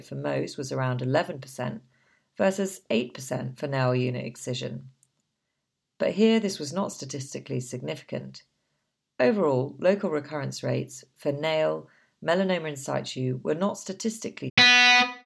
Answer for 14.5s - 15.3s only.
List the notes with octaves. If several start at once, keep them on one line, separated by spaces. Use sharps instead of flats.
B3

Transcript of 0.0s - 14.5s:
for Mohs was around 11% versus 8% for nail unit excision. But here this was not statistically significant. Overall, local recurrence rates for nail, melanoma in situ were not statistically